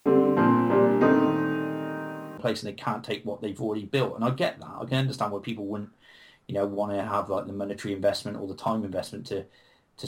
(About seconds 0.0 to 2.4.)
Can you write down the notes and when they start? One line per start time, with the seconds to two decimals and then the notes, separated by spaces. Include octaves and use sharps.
0.06 D3 G3 C4
0.37 A#2 F3 C4
0.70 A#2 G3 D4
1.01 D#3 A3 C4 D#4